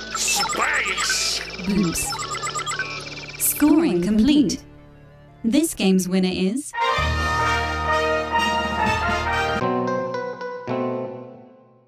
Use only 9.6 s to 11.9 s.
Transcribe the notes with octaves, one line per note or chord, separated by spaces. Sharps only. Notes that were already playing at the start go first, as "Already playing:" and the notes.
B2 F#3 C4 C5
C5
B4
B4
B2 A3 C4